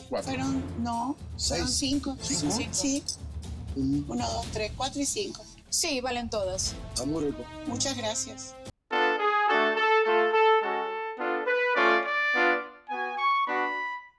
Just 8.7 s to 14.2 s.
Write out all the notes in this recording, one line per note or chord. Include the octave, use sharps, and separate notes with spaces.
B3 D4 F4 A4
G#4
A3 D4 F#4 A4
A4
A3 F4 A4
A4
G#3 C#4 F#4 A4
B3 D4 F4 A4
B4
A3 C#4 F4 D5
D5
B3 D4 F4
B3 F#4 G#5
C#6
B3 D4 F#4 B5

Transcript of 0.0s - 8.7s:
cuatro. Fueron, no, Seis. fueron cinco. ¿Cinco? Sí. Mm, Uno, dos, tres, cuatro y cinco. Sí, valen todas. Está muy rico. Muchas gracias.